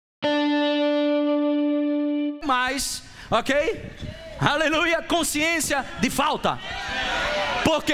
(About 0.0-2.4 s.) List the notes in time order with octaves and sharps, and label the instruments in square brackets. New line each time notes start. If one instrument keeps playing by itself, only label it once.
[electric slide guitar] D4 D5